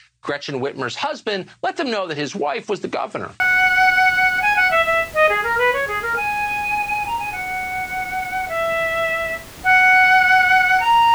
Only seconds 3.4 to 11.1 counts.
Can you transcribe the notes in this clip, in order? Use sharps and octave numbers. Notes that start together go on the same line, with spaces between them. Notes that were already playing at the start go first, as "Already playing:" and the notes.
Already playing: F#5
G#5
F#5
E5
E5
D#5
G#4
A#4
B4
C#5
G#4
A#4
G#5
A#5
G#5
F#5
E5
F#5
A#5